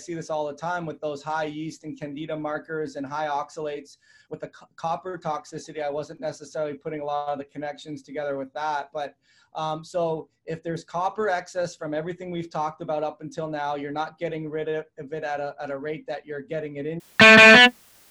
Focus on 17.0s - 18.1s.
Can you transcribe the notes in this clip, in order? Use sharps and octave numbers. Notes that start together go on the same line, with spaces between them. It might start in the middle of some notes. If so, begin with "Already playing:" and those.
A3
A3
B3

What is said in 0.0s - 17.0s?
see this all the time with those high yeast and candida markers and high oxalates with the co- copper toxicity i wasn't necessarily putting a lot of the connections together with that but um, so if there's copper excess from everything we've talked about up until now you're not getting rid of it at a, at a rate that you're getting it in